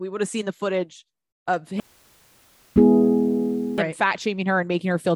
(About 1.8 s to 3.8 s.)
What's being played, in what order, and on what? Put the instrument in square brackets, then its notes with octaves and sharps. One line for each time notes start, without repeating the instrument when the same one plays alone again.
[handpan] G#3 B3 E4 G#4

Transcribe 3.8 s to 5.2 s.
Right. fat shaming her and making her feel